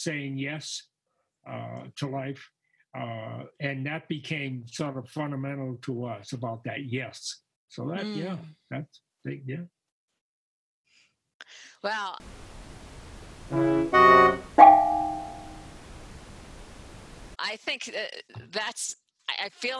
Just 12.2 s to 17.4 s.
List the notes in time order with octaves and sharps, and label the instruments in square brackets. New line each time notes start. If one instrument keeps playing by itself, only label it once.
[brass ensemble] C#3 E3 E4
[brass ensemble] F#2 C3 [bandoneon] F#4 D#5 F#5
[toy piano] D#4 E5 F5 G5 G#5 D6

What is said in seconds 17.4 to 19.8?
I think that's, I feel